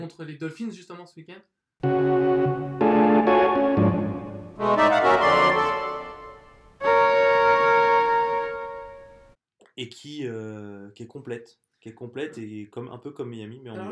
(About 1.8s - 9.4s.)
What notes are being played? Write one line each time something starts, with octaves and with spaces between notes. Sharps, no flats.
C#3 F#4
A3 D4 F4 G#4 A4
F4 F#4 A4 C#5 G#5
C#4
G#2 F3 D4
B2 G#3 A3
A2 D#4 D5 E5
F5 F#5
D#2 C#4 F#4 A#4 E5
F2 D3 F#3 D5 C6
A4
A#4 C#5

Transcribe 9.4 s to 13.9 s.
et qui, euh, qui est complète. Qui est complète et comme, un peu comme Miami, mais en Alors mieux.